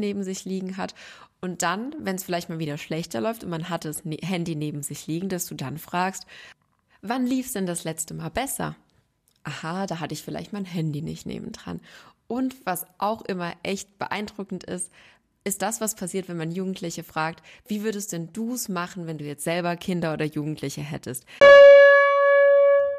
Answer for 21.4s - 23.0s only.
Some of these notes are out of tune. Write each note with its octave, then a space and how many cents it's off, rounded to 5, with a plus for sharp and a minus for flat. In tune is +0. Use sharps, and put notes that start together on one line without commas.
C#5 +25